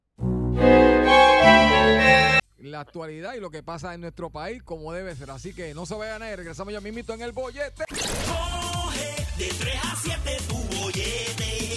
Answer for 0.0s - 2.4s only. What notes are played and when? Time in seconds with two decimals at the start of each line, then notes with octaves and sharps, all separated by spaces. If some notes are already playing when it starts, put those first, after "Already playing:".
0.19 B1
0.57 B3 D#4 F#4 G#4 B4 C5
1.05 C5 G5 G#5 C#6
1.40 D2 E5 G5 B5
1.69 A4 C#5
1.98 D#3 C5 C#5 G5 E6 A#6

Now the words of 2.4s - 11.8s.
la actualidad y lo que pasa en nuestro país como debe ser. Así que no se vayan a ir, regresamos ya mismito en el bollete. Coge de 3 a 7 tu bollete.